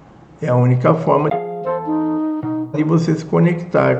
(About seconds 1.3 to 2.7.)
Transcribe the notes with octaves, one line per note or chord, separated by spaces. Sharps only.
F3 G#4 F5
E2 A4 C5 A5
D#4
B2 D#4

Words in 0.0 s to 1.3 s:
É a única forma